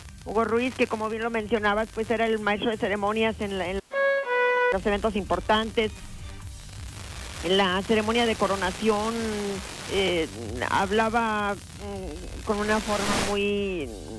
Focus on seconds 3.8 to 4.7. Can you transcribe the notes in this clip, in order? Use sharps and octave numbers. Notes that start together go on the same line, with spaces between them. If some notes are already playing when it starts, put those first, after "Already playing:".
C#5
B4